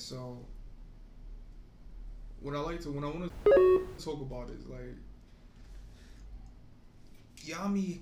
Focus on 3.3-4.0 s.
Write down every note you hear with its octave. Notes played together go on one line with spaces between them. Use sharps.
G#4
C#5
F#4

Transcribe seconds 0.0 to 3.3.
so what I like to when I want